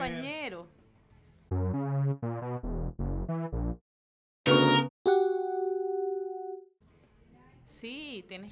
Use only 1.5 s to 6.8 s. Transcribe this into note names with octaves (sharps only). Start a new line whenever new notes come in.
F#2
C#3
A#2
B2
E1
F#1
E3
A#1
D2 C#3 B3 A#4 B4 C#6
F#4 G4 F#5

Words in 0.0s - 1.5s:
compañero.